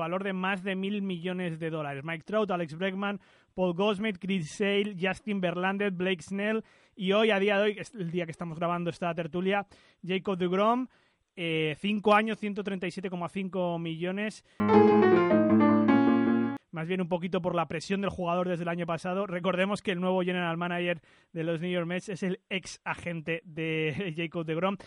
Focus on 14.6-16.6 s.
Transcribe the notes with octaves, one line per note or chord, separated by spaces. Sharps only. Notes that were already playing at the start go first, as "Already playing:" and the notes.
Already playing: G#2
A4
A2 G#4
A2 G#4
F#4
F3 F4
A2 D#4
A2
D4
A2
A#2 C#4
A#2
A#2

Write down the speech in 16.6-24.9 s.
más bien un poquito por la presión del jugador desde el año pasado. Recordemos que el nuevo general manager de los New York Mets es el ex agente de Jacob de Grom.